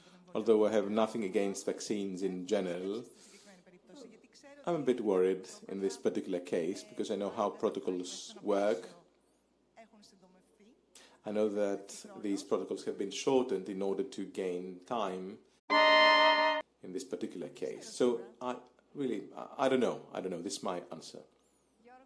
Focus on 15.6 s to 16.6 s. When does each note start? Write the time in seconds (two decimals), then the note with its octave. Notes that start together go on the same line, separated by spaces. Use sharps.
15.71 D4 D#5 A#5 C6